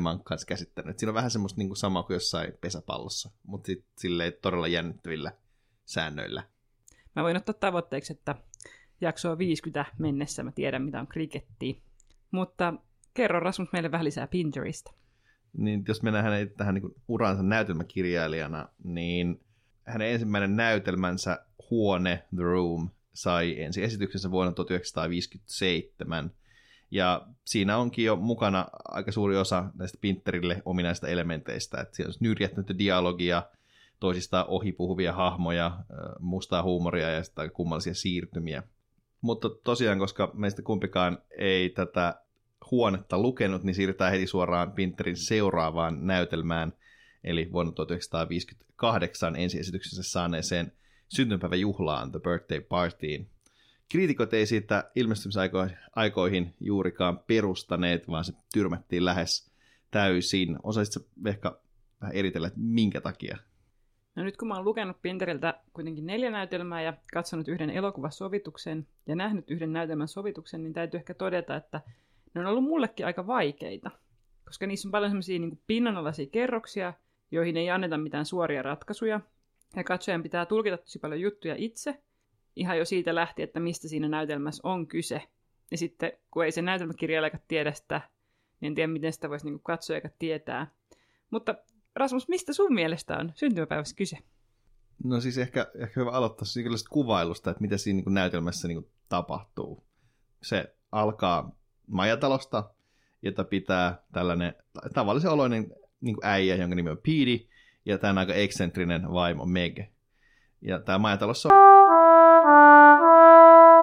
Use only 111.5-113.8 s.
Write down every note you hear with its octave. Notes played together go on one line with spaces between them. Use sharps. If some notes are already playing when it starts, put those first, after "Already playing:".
Already playing: G4
E4
D4
E4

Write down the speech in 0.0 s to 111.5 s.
mä oon kanssa käsittänyt. Siinä on vähän semmoista niin kuin samaa kuin jossain pesäpallossa, mutta sitten silleen todella jännittävillä säännöillä. Mä voin ottaa tavoitteeksi, että jaksoa 50 mennessä mä tiedän, mitä on kriketti. Mutta kerro Rasmus meille vähän lisää Pinteristä. Niin, jos mennään hänen tähän niin uransa näytelmäkirjailijana, niin hänen ensimmäinen näytelmänsä Huone, The Room, sai ensi esityksensä vuonna 1957. Ja siinä onkin jo mukana aika suuri osa näistä Pinterille ominaista elementeistä. Että siellä on nyrjättynyttä dialogia, toisistaan ohipuhuvia hahmoja, mustaa huumoria ja sitten kummallisia siirtymiä. Mutta tosiaan, koska meistä kumpikaan ei tätä huonetta lukenut, niin siirrytään heti suoraan Pinterin seuraavaan näytelmään, eli vuonna 1958 ensiesityksessä saaneeseen syntymäpäiväjuhlaan The Birthday Partyin. Kriitikot ei siitä ilmestymisaikoihin juurikaan perustaneet, vaan se tyrmättiin lähes täysin. Osaisitko ehkä vähän eritellä, että minkä takia? No nyt kun mä oon lukenut Pinteriltä kuitenkin neljä näytelmää ja katsonut yhden elokuvasovituksen ja nähnyt yhden näytelmän sovituksen, niin täytyy ehkä todeta, että ne on ollut mullekin aika vaikeita. Koska niissä on paljon semmoisia niin pinnanalaisia kerroksia, joihin ei anneta mitään suoria ratkaisuja. Ja katsojan pitää tulkita tosi paljon juttuja itse, ihan jo siitä lähtien, että mistä siinä näytelmässä on kyse. Ja sitten, kun ei se näytelmäkirjailija tiedä sitä, niin en tiedä, miten sitä voisi niin katsoja tietää. Mutta Rasmus, mistä sun mielestä on syntymäpäivässä kyse? No siis ehkä, ehkä hyvä aloittaa siitä kuvailusta, että mitä siinä niin kuin näytelmässä niin kuin tapahtuu. Se alkaa majatalosta, jota pitää tällainen tavallisen oloinen niin kuin äijä, jonka nimi on Peedi, ja tämä on aika eksentrinen vaimo Meg. Ja tämä majatalossa